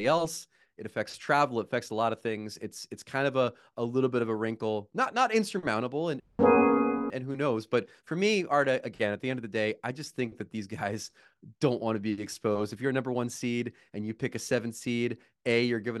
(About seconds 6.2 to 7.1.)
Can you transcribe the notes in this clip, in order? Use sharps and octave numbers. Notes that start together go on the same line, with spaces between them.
A#3 B3 C#4 G#4